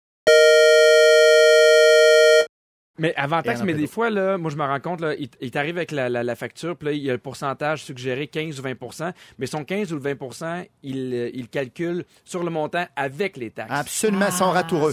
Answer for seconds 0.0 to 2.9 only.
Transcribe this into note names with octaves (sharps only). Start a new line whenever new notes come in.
A#4 D#5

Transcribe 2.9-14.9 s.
Mais avant taxe, mais des fois, là, moi, je me rends compte, là, il, il t'arrive avec la, la- la facture, puis là, il y a le pourcentage suggéré 15 ou 20% mais son 15 ou 20 il, euh, il calcule sur le montant avec les taxes. Absolument, sont ratoureux.